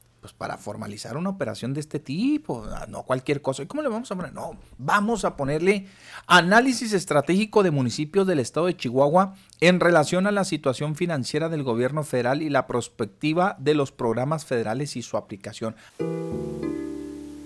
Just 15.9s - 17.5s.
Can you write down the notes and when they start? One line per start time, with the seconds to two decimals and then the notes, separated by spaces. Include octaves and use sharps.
15.99 E3 G4 A#4
16.31 D2
16.62 D4 E4 G4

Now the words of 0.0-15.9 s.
pues para formalizar una operación de este tipo, ah, no cualquier cosa. ¿Y cómo le vamos a poner? No, vamos a ponerle análisis estratégico de municipios del estado de Chihuahua en relación a la situación financiera del gobierno federal y la prospectiva de los programas federales y su aplicación.